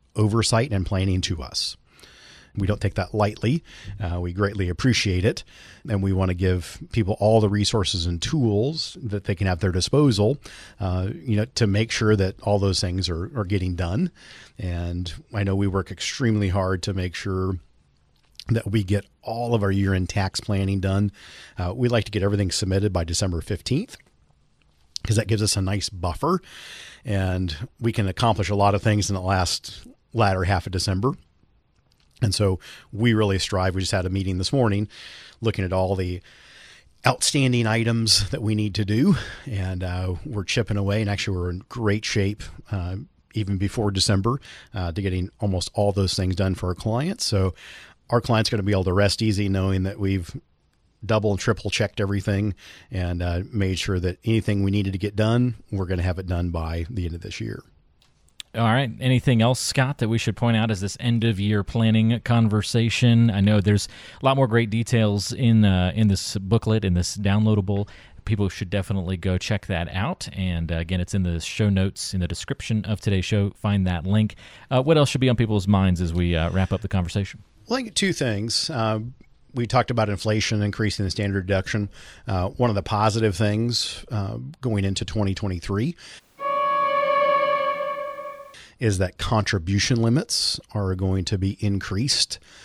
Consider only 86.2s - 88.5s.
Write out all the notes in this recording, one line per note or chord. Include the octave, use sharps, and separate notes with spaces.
C#5 D5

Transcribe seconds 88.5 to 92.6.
is that contribution limits are going to be increased.